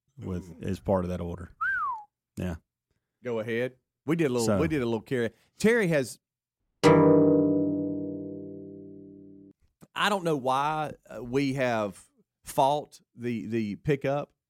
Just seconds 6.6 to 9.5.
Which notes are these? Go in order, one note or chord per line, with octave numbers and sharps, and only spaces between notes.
G2 D#3 E3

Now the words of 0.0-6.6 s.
with mm. as part of that order. Yeah. Go ahead. We did a little. So- we did a little carry. Terry has.